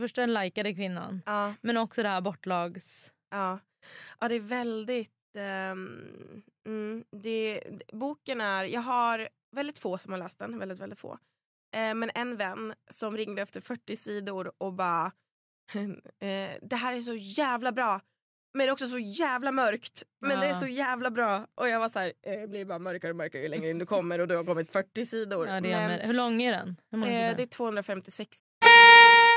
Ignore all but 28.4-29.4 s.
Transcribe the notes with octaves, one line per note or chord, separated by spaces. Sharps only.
A#4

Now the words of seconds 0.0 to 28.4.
första den likade kvinnan Ja. men också det här bortlags... Ja, ja det är väldigt... ehm, mm, det, boken är... Jag har väldigt få som har läst den. Väldigt, väldigt få. Eh, men en vän som ringde efter 40 sidor och bara... eh, det här är så jävla bra. Men det är också så jävla mörkt. Men det är Ja. så jävla bra. Och jag var så här, eh, det blir bara mörkare och mörkare ju längre in du kommer och du har kommit 40 sidor. Ja, Men- Hur lång är den? Hur många Eh, det är 256